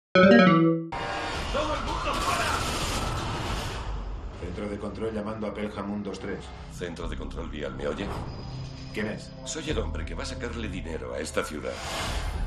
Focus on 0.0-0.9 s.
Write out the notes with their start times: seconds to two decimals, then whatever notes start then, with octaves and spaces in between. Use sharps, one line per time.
0.15 F#3
0.23 G3
0.31 A#3
0.39 F#3
0.47 E3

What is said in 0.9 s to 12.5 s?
¡Todo el mundo fuera! Centro de control llamando a Pelham 123. Centro de control vial, ¿me oye? ¿Quién es? Soy el hombre que va a sacarle dinero a esta ciudad.